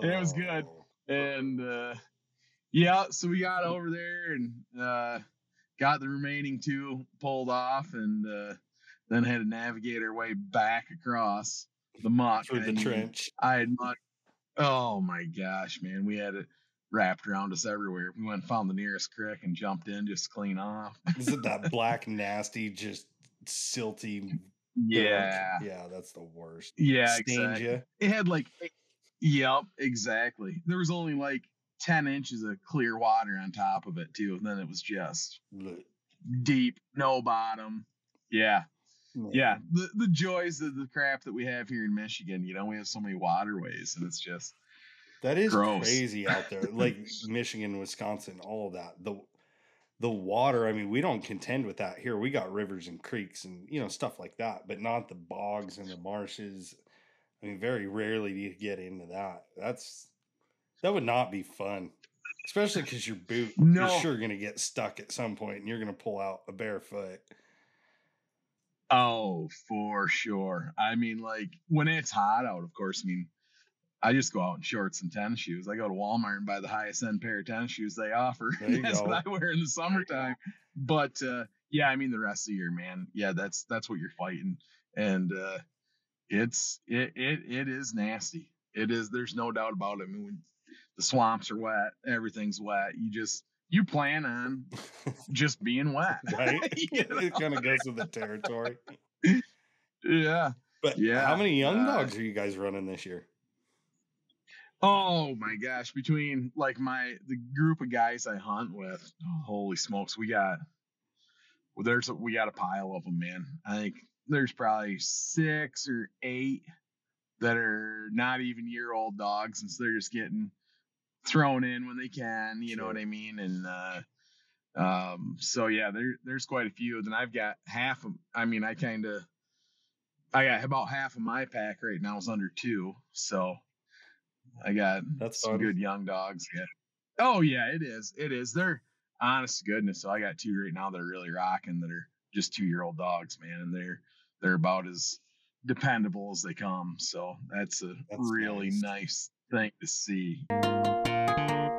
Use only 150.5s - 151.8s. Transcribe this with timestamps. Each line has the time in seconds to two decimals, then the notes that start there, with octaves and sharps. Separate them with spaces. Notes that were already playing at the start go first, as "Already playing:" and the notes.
Already playing: G#2 A#3
150.63 F4
150.84 F4
151.05 A#2 F4
151.28 G#4
151.37 D3
151.48 A#3